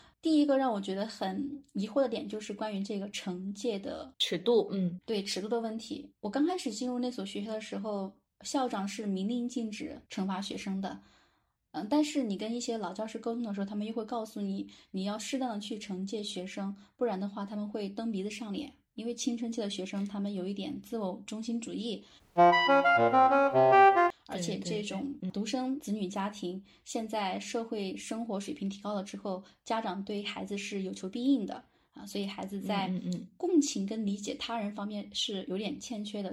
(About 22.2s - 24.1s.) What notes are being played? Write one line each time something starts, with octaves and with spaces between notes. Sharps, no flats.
F3
B5
C#4
F5
A#2
C4
C#4
C3
G4
F4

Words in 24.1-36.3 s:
而且这种独生子女家庭，现在社会生活水平提高了之后，家长对孩子是有求必应的啊，所以孩子在共情跟理解他人方面是有点欠缺的。